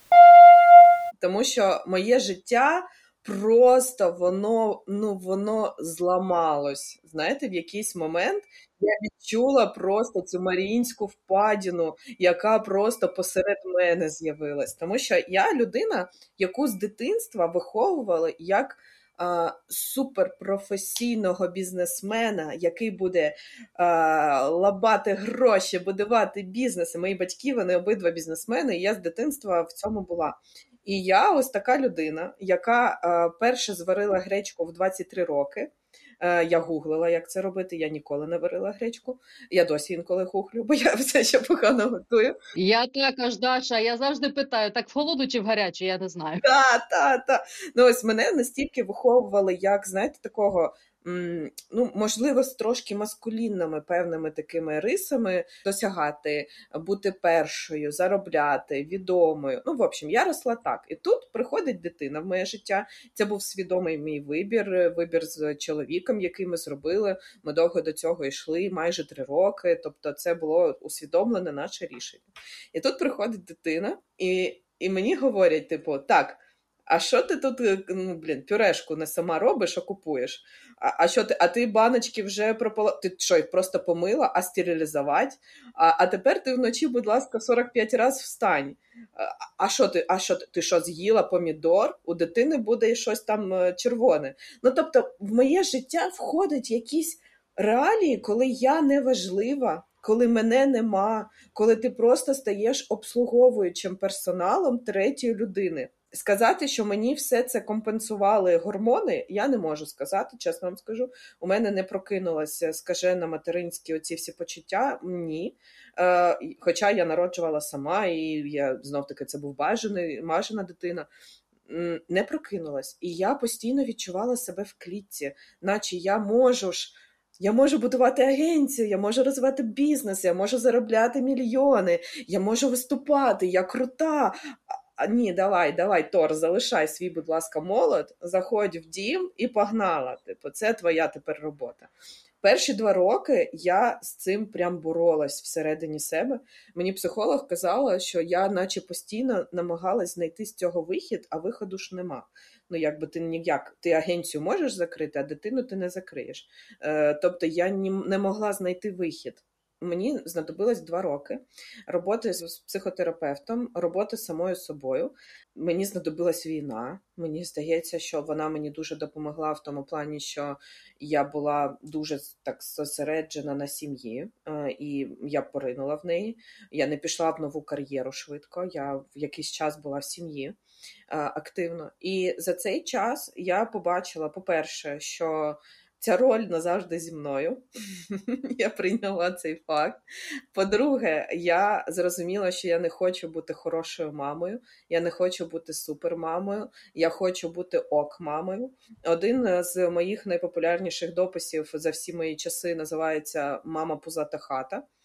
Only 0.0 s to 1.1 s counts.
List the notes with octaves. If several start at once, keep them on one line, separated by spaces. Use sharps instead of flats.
F5